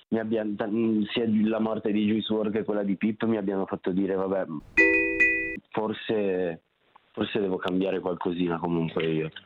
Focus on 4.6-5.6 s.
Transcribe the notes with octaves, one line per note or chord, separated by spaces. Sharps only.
E4 G4 B4 B6 D#7
D#7
B6 D#7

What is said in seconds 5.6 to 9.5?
forse, forse devo cambiare qualcosina comunque io,